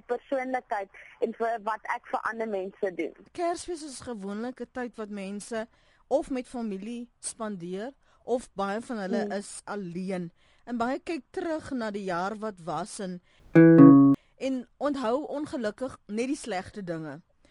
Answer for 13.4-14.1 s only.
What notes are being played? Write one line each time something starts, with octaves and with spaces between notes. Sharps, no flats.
E3
C#3